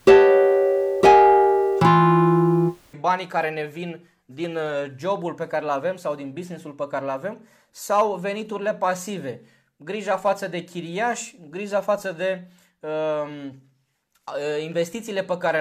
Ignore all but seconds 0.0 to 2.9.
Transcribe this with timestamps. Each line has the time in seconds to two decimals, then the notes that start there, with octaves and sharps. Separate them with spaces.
0.07 G4 B4 C#5 D#5 F#5 A5
1.03 G4 A#4 D#5 F#5 G#5
1.81 E3 F4